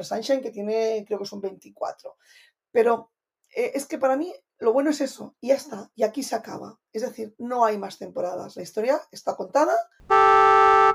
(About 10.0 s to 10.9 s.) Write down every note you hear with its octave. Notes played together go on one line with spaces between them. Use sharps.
G4 A4